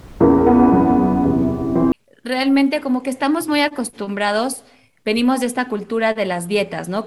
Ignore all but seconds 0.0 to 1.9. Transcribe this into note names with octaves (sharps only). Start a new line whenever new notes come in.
E2 C#3 E3 A#3
B3
F#2 C#3 E3
E2 C3 E3
E3 C4